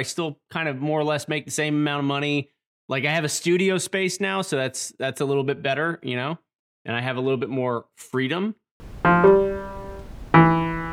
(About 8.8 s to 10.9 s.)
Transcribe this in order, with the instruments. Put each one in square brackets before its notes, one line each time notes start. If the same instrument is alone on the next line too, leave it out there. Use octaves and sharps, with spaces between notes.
[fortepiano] F3
G3
E3